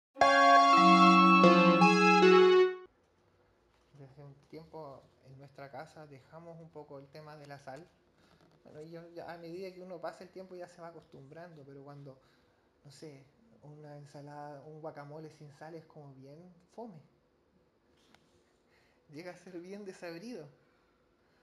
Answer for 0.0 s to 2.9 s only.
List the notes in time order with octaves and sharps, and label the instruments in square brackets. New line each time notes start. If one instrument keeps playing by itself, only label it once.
[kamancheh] C#4 C#6 [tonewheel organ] C#5 G5 G#5 [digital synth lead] F5
[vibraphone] F#3 E4 [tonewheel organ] E6
[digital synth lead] F3
[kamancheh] G#4 [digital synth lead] G#5
[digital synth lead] F#4